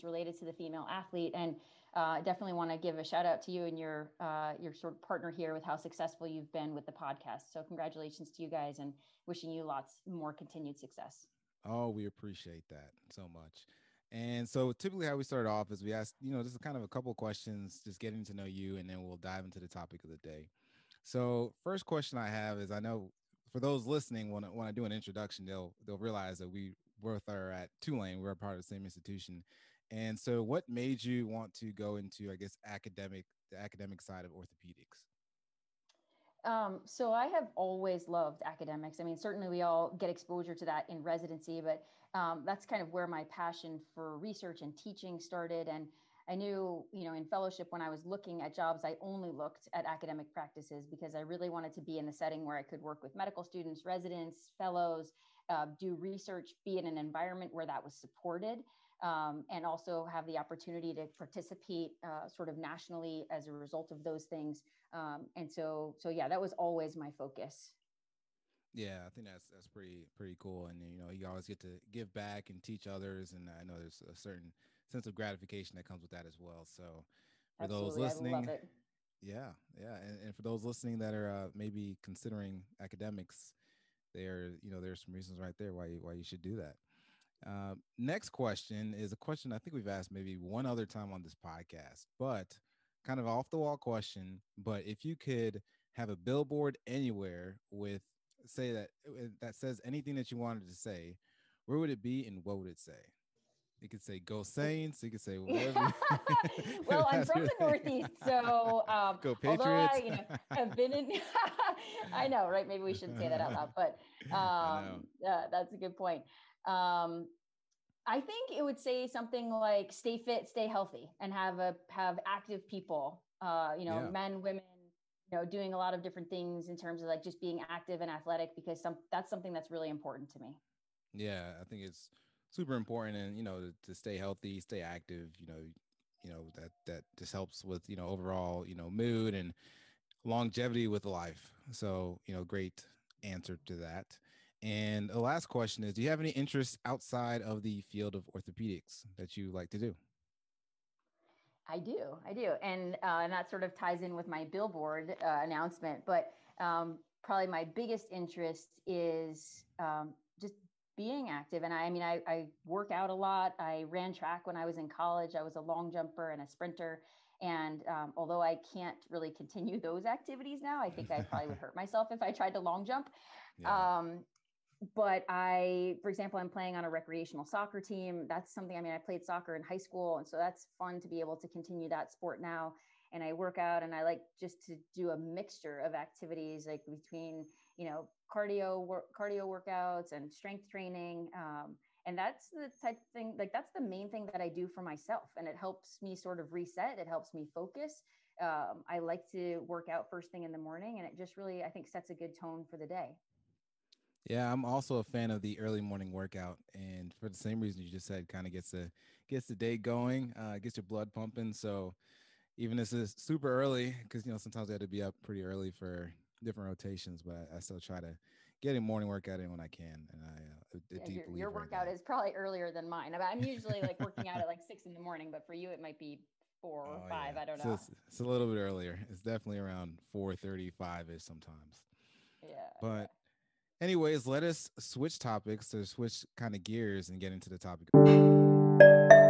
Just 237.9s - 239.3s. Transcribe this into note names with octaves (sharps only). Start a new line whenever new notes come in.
D3 G3 D4
D5
E5